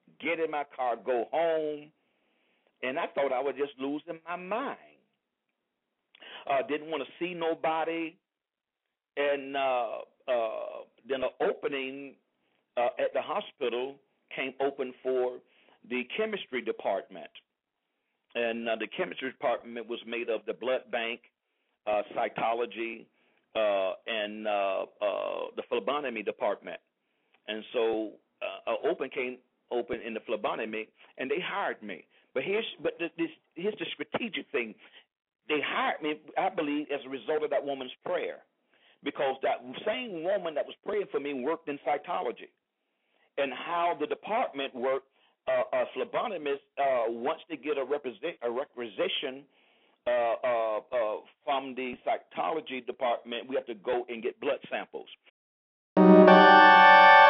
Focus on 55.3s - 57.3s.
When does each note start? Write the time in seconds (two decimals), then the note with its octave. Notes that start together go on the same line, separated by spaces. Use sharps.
55.97 F#3 G3 D#4
56.28 C#5 D5 F#5 G5 A5